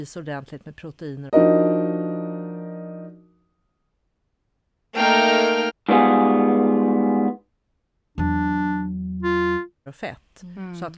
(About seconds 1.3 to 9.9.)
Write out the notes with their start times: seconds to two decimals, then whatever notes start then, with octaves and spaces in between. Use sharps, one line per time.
1.33 F3 D4 D#4 F#4 A#4 D#5
4.96 A3 A#3 D#4 A#4 G5 F6
5.89 G#2 G3 B3 F4 G#4
8.18 E2 F#3 D4
9.23 F4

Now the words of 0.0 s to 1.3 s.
sig ordentligt med proteiner